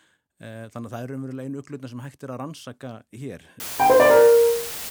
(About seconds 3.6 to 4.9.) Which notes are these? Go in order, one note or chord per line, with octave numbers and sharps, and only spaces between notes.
G5
C5
D5
A#4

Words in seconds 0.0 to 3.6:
þannig að það eru umverulega einu uglutna sem hægt er að rannsaka hér.